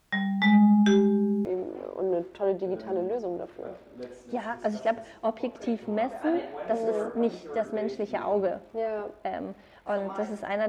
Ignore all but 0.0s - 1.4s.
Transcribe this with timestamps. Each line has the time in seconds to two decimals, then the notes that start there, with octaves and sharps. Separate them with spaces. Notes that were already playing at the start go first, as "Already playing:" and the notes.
0.12 G3
0.42 G#3
0.86 G4